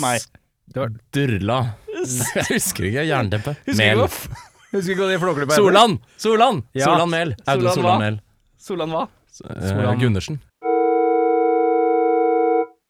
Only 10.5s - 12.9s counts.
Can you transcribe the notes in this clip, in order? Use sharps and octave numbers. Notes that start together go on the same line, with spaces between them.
E4 A4 A#4 F#5